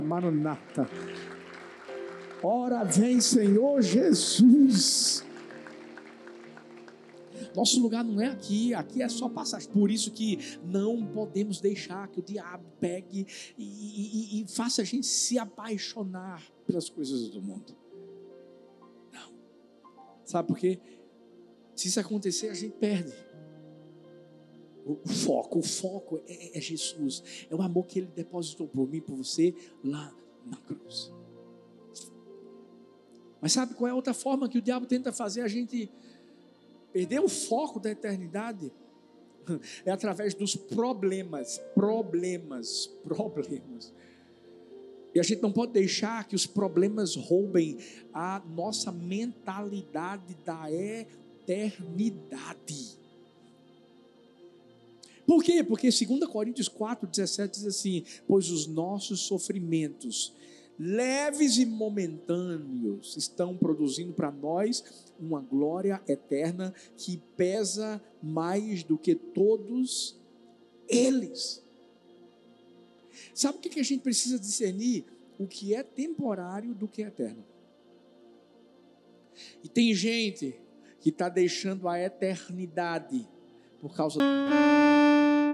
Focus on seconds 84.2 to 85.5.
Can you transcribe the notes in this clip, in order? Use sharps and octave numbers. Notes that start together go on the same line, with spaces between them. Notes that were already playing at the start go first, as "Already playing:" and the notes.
Already playing: C#4
D4